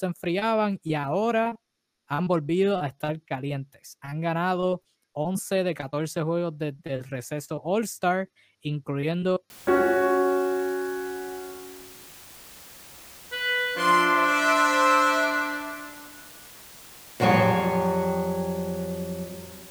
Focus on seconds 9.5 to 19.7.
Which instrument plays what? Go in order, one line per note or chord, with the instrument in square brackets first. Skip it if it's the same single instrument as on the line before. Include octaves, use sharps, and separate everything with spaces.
[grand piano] C#4 F#4
[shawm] B4
[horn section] F3 E5 C6 [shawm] D4
[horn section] C5 E5
[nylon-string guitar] F2 F#3 G3 F4 G#4 C#5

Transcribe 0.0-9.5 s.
se enfriaban y ahora han volvido a estar calientes. Han ganado 11 de 14 juegos desde el receso All-Star, incluyendo